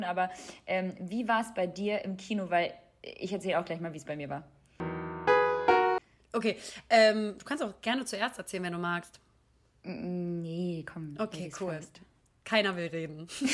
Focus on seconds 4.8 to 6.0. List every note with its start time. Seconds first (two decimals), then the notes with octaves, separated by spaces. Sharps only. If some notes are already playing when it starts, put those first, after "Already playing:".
Already playing: E2 D#3 F#3
5.27 G#4 B4
5.68 F#4 A#4